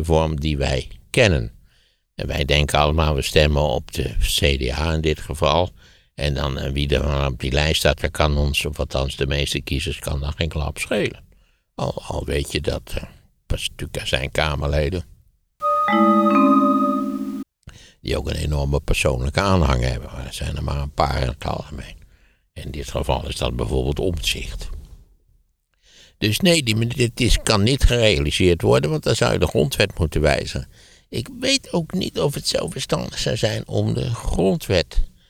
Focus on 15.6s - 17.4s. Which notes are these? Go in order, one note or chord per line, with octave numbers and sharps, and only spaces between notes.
D5 D#6
G#3 A3 E4
C4 C#4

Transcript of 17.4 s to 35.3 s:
die ook een enorme persoonlijke aanhang hebben. Er zijn er maar een paar in het algemeen. In dit geval is dat bijvoorbeeld omzicht. Dus nee, dit is, kan niet gerealiseerd worden, want dan zou je de grondwet moeten wijzigen. Ik weet ook niet of het zo verstandig zou zijn om de grondwet